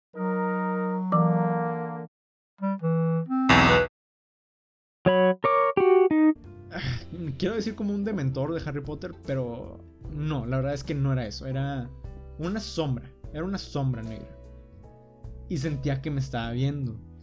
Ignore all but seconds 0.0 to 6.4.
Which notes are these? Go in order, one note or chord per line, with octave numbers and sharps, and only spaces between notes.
F#3 D#4 A#4
D3 E3 A#3 D6
G3
E3
C4
B1 E2
B4
F#3 C#5 B5
A#4 C#5 D6
F#4 G4
D#4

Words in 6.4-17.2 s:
Quiero decir como un dementor de Harry Potter, pero no, la verdad es que no era eso. Era una sombra. Era una sombra negra. Y sentía que me estaba viendo.